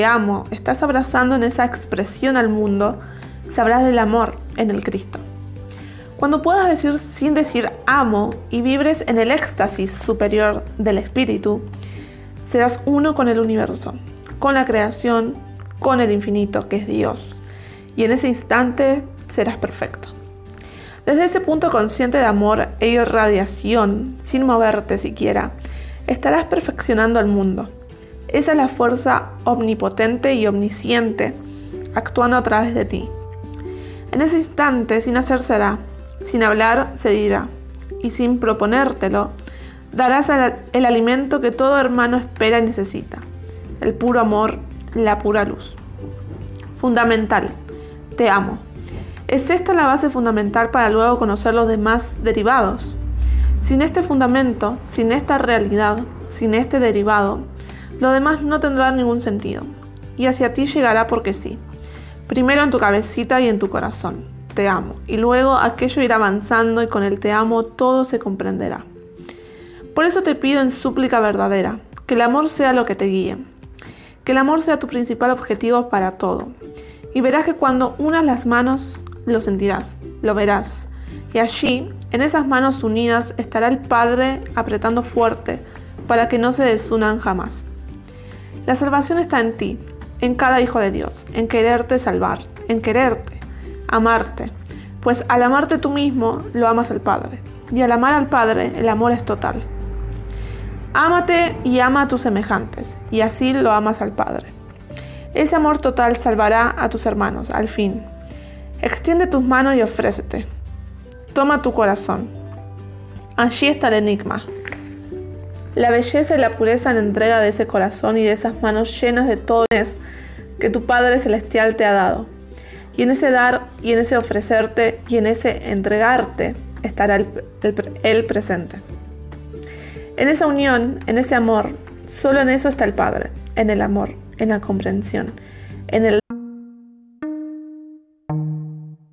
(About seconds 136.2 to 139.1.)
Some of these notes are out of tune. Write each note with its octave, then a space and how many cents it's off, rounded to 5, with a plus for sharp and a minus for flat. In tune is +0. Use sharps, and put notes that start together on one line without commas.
A#3 +30
D#4 -20
D#3 -15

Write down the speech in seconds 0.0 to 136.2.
amo, estás abrazando en esa expresión al mundo, sabrás del amor en el Cristo. Cuando puedas decir sin decir amo y vibres en el éxtasis superior del Espíritu, serás uno con el universo, con la creación, con el infinito que es Dios. Y en ese instante serás perfecto. Desde ese punto consciente de amor e irradiación, sin moverte siquiera, estarás perfeccionando al mundo. Esa es la fuerza omnipotente y omnisciente actuando a través de ti. En ese instante, sin hacer será, sin hablar se dirá, y sin proponértelo, darás el alimento que todo hermano espera y necesita, el puro amor, la pura luz. Fundamental, te amo. Es esta la base fundamental para luego conocer los demás derivados. Sin este fundamento, sin esta realidad, sin este derivado, lo demás no tendrá ningún sentido. Y hacia ti llegará porque sí. Primero en tu cabecita y en tu corazón. Te amo. Y luego aquello irá avanzando y con el te amo todo se comprenderá. Por eso te pido en súplica verdadera, que el amor sea lo que te guíe. Que el amor sea tu principal objetivo para todo. Y verás que cuando unas las manos, lo sentirás, lo verás. Y allí, en esas manos unidas, estará el Padre apretando fuerte para que no se desunan jamás. La salvación está en ti, en cada hijo de Dios, en quererte salvar, en quererte, amarte. Pues al amarte tú mismo, lo amas al Padre. Y al amar al Padre, el amor es total. Ámate y ama a tus semejantes, y así lo amas al Padre. Ese amor total salvará a tus hermanos, al fin, Extiende tus manos y ofrécete. Toma tu corazón. Allí está el enigma. La belleza y la pureza en entrega de ese corazón y de esas manos llenas de todo que tu Padre Celestial te ha dado. Y en ese dar y en ese ofrecerte y en ese entregarte estará el, el presente. En esa unión, en ese amor, solo en eso está el Padre, en el amor, en la comprensión, en el